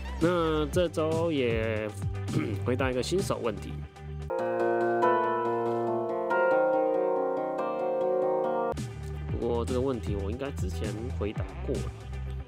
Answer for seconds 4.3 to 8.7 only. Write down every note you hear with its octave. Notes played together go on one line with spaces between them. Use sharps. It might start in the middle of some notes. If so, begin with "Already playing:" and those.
Already playing: F3 G#4 A#4
A#2
A#2
A#2
A3 A4 B4
A#2
A#2
A#2
A3
F3
F#3 A#4 C5
D#3
D#3
F#3
C#4
D#3
A#3 C5 D5
F#3
F#3
D#3
A#3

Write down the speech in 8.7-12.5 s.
不过这个问题我应该之前回答过了，